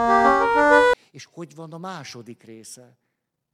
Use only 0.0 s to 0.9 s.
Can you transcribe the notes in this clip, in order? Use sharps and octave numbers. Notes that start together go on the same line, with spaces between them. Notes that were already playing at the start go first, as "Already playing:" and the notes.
Already playing: A#3
G4
C#4
A#4
D4
B4